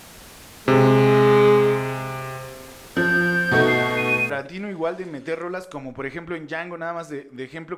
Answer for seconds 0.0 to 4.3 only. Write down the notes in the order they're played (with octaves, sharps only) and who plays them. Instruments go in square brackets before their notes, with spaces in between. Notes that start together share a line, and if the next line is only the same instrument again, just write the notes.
[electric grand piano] C3 [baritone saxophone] G#3
[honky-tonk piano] F3 [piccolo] G6
[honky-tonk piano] B2 A3 D#4
[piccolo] C7
D#7